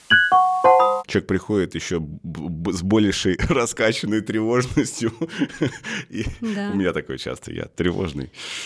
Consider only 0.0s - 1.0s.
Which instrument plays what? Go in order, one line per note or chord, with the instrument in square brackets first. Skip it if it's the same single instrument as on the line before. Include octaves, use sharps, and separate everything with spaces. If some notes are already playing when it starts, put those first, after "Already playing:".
[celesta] F#6 G#6 F#7
[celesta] F#5 [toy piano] C#6
[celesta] C5 [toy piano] F#5 A5 C6
[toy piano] B5 D#6